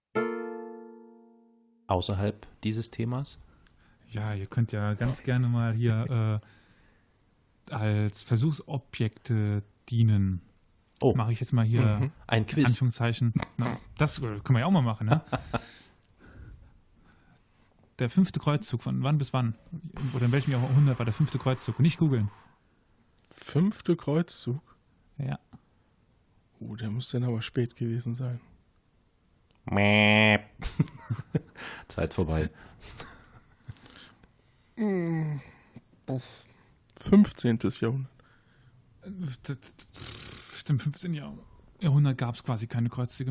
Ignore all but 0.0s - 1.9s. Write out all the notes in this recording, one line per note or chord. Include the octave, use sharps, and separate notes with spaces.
A#3 F4 A4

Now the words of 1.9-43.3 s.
außerhalb dieses Themas? Ja, ihr könnt ja ganz gerne mal hier äh, als Versuchsobjekte dienen. Oh. Mache ich jetzt mal hier mhm. ein Quiz. Anführungszeichen. Na, das können wir ja auch mal machen, ne? der fünfte Kreuzzug, von wann bis wann? Oder in welchem Jahrhundert war der fünfte Kreuzzug? Nicht googeln. fünfte Kreuzzug? Ja. Oh, der muss dann aber spät gewesen sein. Zeit vorbei. 15. Jahrhundert. Im 15. Jahrhundert gab es quasi keine Kreuzzüge